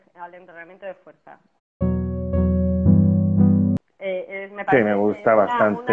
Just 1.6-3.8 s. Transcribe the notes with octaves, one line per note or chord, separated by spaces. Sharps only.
E2 B2 F#3 C#5
E2 B2 F#3 C#5
G2 E3 G3 B3
G2 E3 G3 B3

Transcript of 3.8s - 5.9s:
Eh, me sí, me gusta bastante.